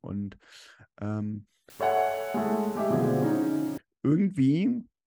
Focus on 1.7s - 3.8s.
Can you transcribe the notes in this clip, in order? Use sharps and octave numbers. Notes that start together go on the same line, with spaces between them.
A4 C#5 E5 F#5 G#5
G#3 A3
G#3 G4 D#5 E5
B2 D3 F3 C4 G#4
C#4 D#4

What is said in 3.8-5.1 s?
irgendwie